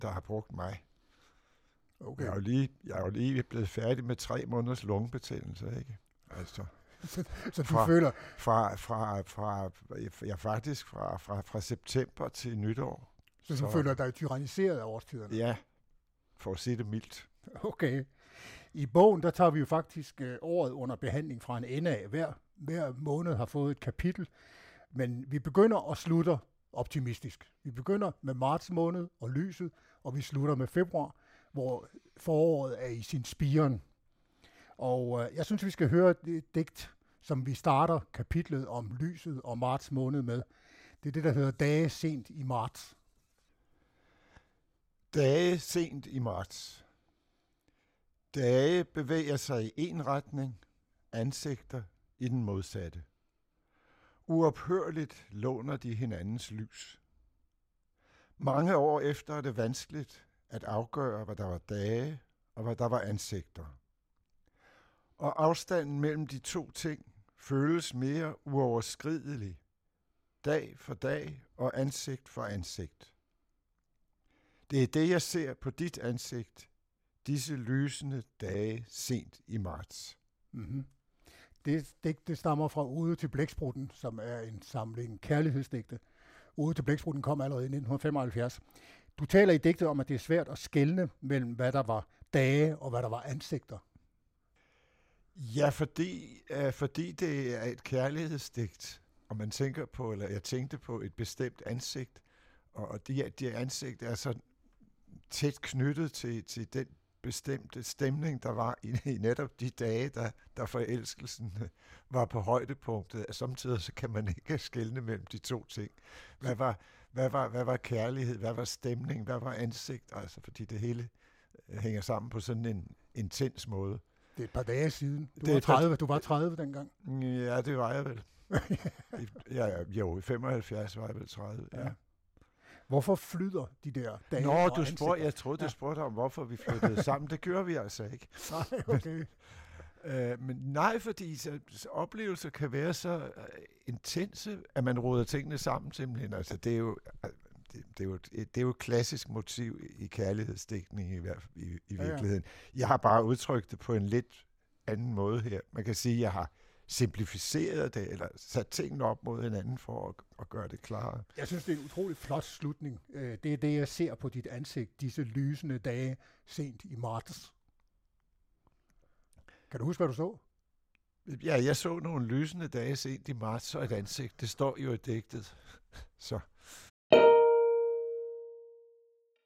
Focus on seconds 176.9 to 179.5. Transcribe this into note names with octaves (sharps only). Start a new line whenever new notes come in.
A#4 D#5